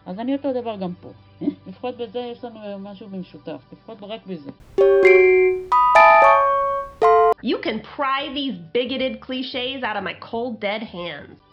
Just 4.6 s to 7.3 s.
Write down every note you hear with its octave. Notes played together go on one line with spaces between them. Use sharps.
G4 C#5
F#4 C7 D7
B5 D#6
E5 G#5 A5 D#6 A6 D7
C#5 C#6
A4 F5 C6